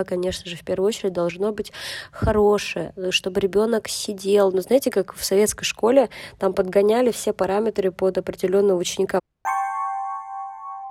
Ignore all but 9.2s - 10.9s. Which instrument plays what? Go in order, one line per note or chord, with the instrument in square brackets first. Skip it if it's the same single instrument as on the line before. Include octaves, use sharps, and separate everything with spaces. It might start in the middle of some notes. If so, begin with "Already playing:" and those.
[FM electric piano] G5 A5 C6 C#6